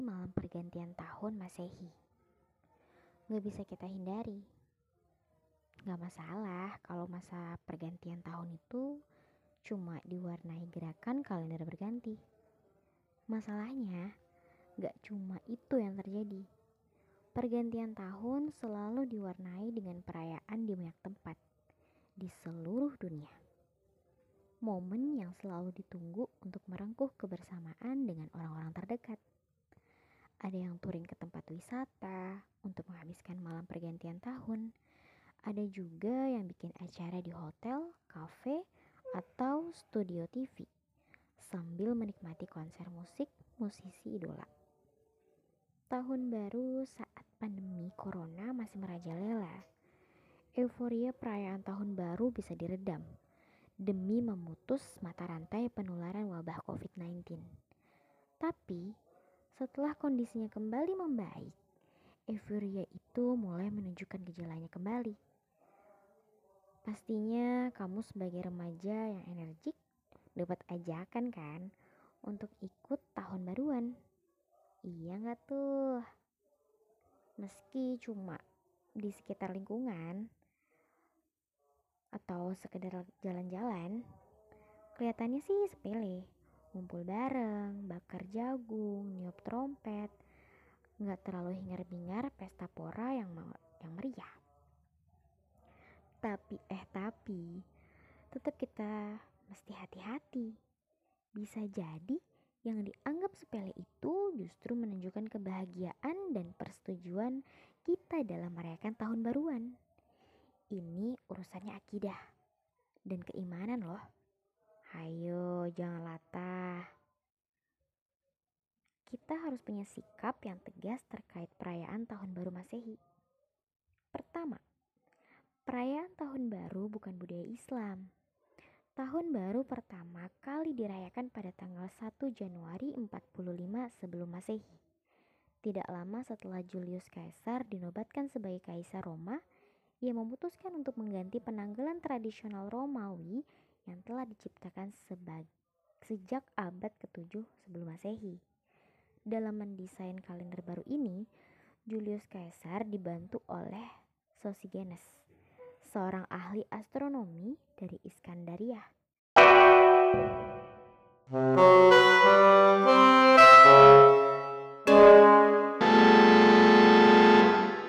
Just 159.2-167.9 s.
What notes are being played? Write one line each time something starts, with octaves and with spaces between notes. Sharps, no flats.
F#4 B4 D5 E5 G5
C3
F#3
B4
G3
C4
E5
C#3
G#3 C#4 G#4 B4 D5
G3 A3 B3 F4 G#4 A4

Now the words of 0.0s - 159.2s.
malam pergantian tahun Masehi. Gak bisa kita hindari. Gak masalah kalau masa pergantian tahun itu cuma diwarnai gerakan kalender berganti. Masalahnya, gak cuma itu yang terjadi. Pergantian tahun selalu diwarnai dengan perayaan di banyak tempat di seluruh dunia momen yang selalu ditunggu untuk merengkuh kebersamaan dengan orang-orang terdekat. Ada yang touring ke tempat wisata untuk menghabiskan malam pergantian tahun. Ada juga yang bikin acara di hotel, kafe, atau studio TV sambil menikmati konser musik musisi idola. Tahun baru saat pandemi corona masih merajalela. Euforia perayaan tahun baru bisa diredam demi memutus mata rantai penularan wabah COVID-19. Tapi, setelah kondisinya kembali membaik, euforia itu mulai menunjukkan gejalanya kembali. Pastinya kamu sebagai remaja yang energik dapat ajakan kan untuk ikut tahun baruan. Iya nggak tuh? Meski cuma di sekitar lingkungan, atau sekedar jalan-jalan, kelihatannya sih sepele. Ngumpul bareng, bakar jagung, niup trompet, nggak terlalu hingar-bingar pesta pora yang yang meriah. Tapi eh tapi, tetap kita mesti hati-hati. Bisa jadi yang dianggap sepele itu justru menunjukkan kebahagiaan dan persetujuan kita dalam merayakan tahun baruan. Ini urusannya akidah dan keimanan loh. Hayo, jangan latah. Kita harus punya sikap yang tegas terkait perayaan Tahun Baru Masehi. Pertama, perayaan Tahun Baru bukan budaya Islam. Tahun baru pertama kali dirayakan pada tanggal 1 Januari 45 sebelum Masehi. Tidak lama setelah Julius Caesar dinobatkan sebagai kaisar Roma, ia memutuskan untuk mengganti penanggalan tradisional Romawi yang telah diciptakan sejak abad ke-7 sebelum Masehi. Dalam mendesain kalender baru ini, Julius Caesar dibantu oleh Sosigenes, seorang ahli astronomi dari Iskandaria,